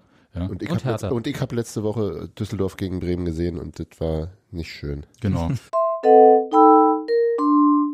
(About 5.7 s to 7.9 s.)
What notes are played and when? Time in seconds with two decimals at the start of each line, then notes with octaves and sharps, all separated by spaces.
5.73 E5 C6
6.03 C4 A4 B4 D#5 F#5
6.52 D#4 A4 G5 B5 E6
7.08 A#4
7.38 D4 C6